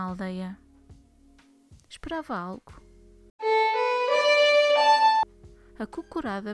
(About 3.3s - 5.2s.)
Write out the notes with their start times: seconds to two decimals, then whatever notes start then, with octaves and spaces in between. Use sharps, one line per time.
3.41 A4
3.76 B4
4.10 D5
4.76 A5